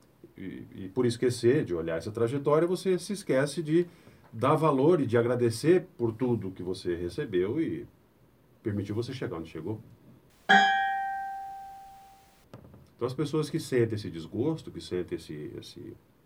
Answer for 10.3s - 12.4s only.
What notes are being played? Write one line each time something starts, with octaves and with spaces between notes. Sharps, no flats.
G5 G6 G#6 A#6